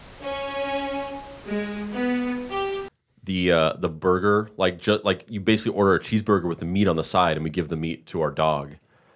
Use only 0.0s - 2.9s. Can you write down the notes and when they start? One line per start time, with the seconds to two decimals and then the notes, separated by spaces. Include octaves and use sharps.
0.22 C#4
1.46 G#3
1.93 B3
2.50 G4